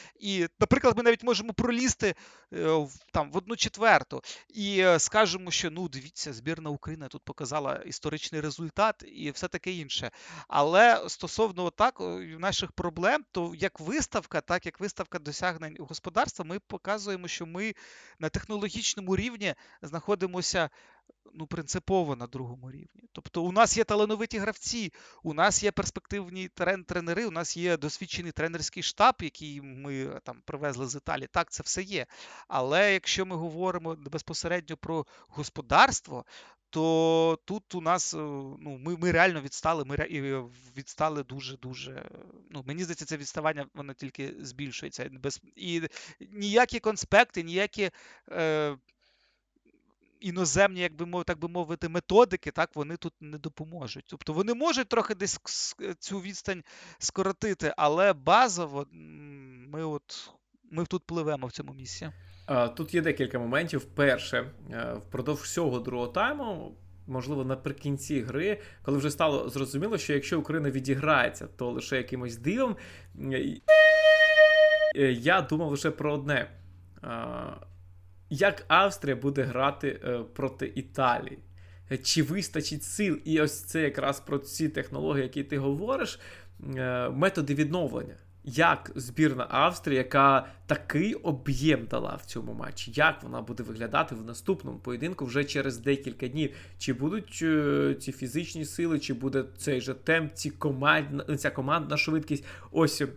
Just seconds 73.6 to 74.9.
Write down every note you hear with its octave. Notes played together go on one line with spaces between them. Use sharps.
D#5